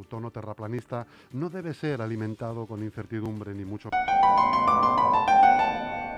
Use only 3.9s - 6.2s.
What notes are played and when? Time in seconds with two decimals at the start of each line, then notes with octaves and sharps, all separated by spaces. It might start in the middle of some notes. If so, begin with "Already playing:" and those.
3.92 F#5
4.08 G5
4.23 B5
4.38 C6
4.53 C6
4.68 D6
4.83 C6
4.98 B5
5.14 A5
5.28 G5
5.43 F#5
5.59 A5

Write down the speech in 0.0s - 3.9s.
tono terraplanista no debe ser alimentado con incertidumbre ni mucho